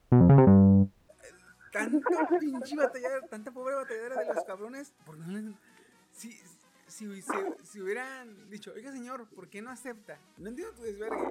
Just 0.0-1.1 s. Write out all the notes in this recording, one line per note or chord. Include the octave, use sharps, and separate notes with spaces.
B2
F2
C#3
C3
G2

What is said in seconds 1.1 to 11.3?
Tanta pinche batalla, tanta pobre batalladera de los cabrones. ¿Por no si, si, si, si hubieran dicho, oiga señor, ¿por qué no acepta? No entiendo tu desvergue.